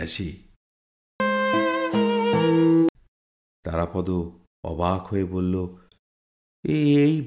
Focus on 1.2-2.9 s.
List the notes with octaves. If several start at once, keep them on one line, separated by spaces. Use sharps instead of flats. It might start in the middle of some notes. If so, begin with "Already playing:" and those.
Already playing: G#3 C5
E4
G#3 A#4
E3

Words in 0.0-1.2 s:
আসি।